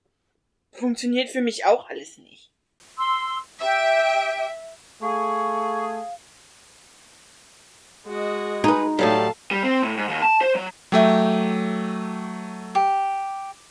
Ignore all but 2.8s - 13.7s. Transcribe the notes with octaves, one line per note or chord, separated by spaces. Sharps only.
C6 E6
G4 E5 G5
A3 G#4 F5 C#6
G#3 F#4 D#5
D#4 G#4 B4
A2 F#3 G3 A4 F5 A5
G3
C4
A2
G#2
D#2
A5
C5
F#3
F#3 A3 G4 E5
G4